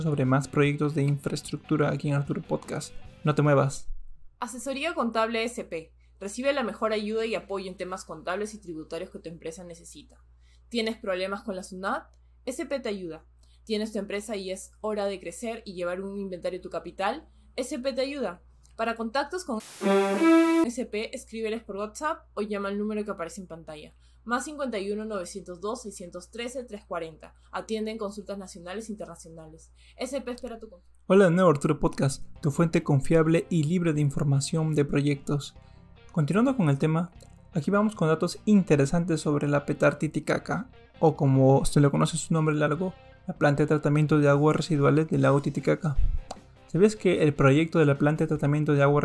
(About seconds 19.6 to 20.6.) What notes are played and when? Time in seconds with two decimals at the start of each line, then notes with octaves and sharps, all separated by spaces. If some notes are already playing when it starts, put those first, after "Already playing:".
19.83 G3
20.18 E4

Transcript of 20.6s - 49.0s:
SP, escríbeles por WhatsApp o llama al número que aparece en pantalla más 51 902 613 340. Atienden consultas nacionales e internacionales. SP espera tu consulta. Hola de nuevo Arturo Podcast, tu fuente confiable y libre de información de proyectos. Continuando con el tema, aquí vamos con datos interesantes sobre la Petar Titicaca, o como se le conoce su nombre largo, la planta de tratamiento de aguas residuales del lago Titicaca. ¿Sabías que el proyecto de la planta de tratamiento de aguas